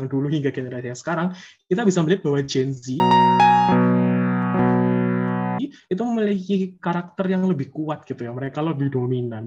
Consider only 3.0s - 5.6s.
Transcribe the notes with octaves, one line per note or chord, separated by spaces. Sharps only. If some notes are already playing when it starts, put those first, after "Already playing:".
Already playing: B2 F#3 A#5
A#5
G#5
B2 F#3
B2 F#3